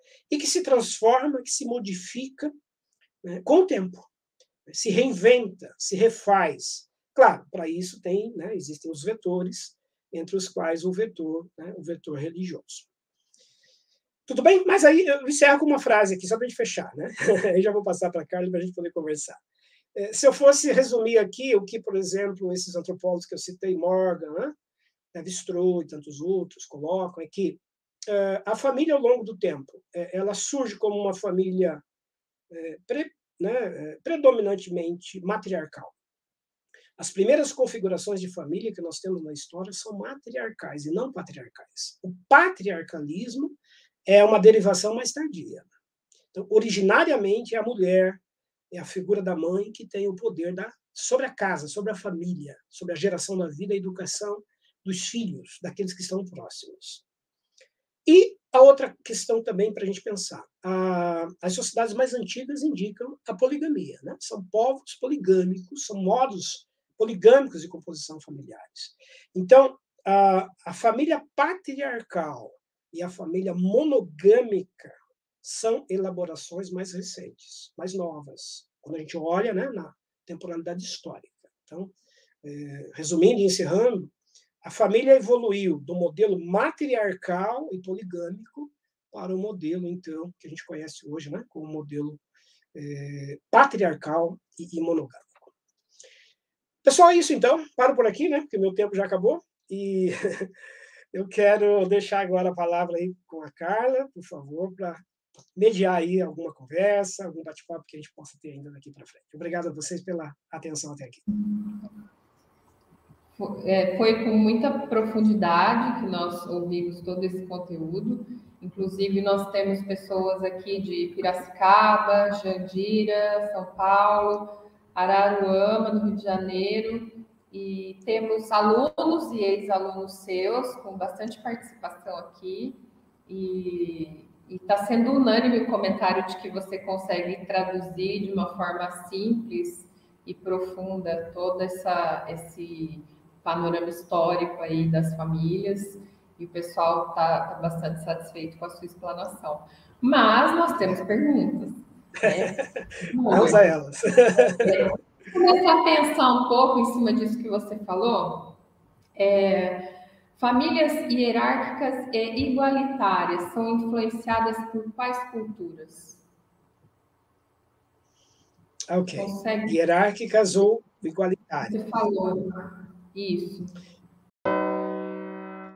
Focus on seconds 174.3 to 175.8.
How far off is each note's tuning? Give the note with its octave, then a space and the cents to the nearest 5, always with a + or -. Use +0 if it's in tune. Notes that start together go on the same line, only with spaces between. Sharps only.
F#3 +45 D#4 +0 B4 +35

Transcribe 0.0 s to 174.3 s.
e que se transforma, que se modifica né, com o tempo, se reinventa, se refaz, Claro, para isso tem, né, existem os vetores, entre os quais o vetor, né, o vetor religioso. Tudo bem? Mas aí eu encerro com uma frase aqui, só para a gente fechar, né? aí já vou passar para a Carla para a gente poder conversar. É, se eu fosse resumir aqui o que, por exemplo, esses antropólogos que eu citei, Morgan, né, levi e tantos outros, colocam, é que uh, a família, ao longo do tempo, é, ela surge como uma família é, pre, né, predominantemente matriarcal. As primeiras configurações de família que nós temos na história são matriarcais e não patriarcais. O patriarcalismo é uma derivação mais tardia. Então, originariamente, é a mulher, é a figura da mãe que tem o poder da, sobre a casa, sobre a família, sobre a geração da vida e educação dos filhos, daqueles que estão próximos. E a outra questão também para a gente pensar: a, as sociedades mais antigas indicam a poligamia. Né? São povos poligâmicos, são modos poligâmicos de composição familiares. Então, a, a família patriarcal e a família monogâmica são elaborações mais recentes, mais novas, quando a gente olha né, na temporalidade histórica. Então, é, resumindo e encerrando, a família evoluiu do modelo matriarcal e poligâmico para o modelo, então, que a gente conhece hoje né, como modelo é, patriarcal e, e monogâmico. Pessoal, é isso então. Paro por aqui, né? Porque meu tempo já acabou. E eu quero deixar agora a palavra aí com a Carla, por favor, para mediar aí alguma conversa, algum bate-papo que a gente possa ter ainda daqui para frente. Obrigado a vocês pela atenção até aqui. É, foi com muita profundidade que nós ouvimos todo esse conteúdo. Inclusive, nós temos pessoas aqui de Piracicaba, Jandira, São Paulo, Araruama, no Rio de Janeiro, e temos alunos e ex-alunos seus com bastante participação aqui. E está sendo unânime o comentário de que você consegue traduzir de uma forma simples e profunda todo essa, esse panorama histórico aí das famílias. E o pessoal está tá bastante satisfeito com a sua explanação. Mas nós temos perguntas. Né? Vamos a elas. Começar a pensar um pouco em cima disso que você falou. É, Famílias hierárquicas e igualitárias são influenciadas por quais culturas? Ok. Consegue... Hierárquicas ou igualitárias? Você falou. Isso.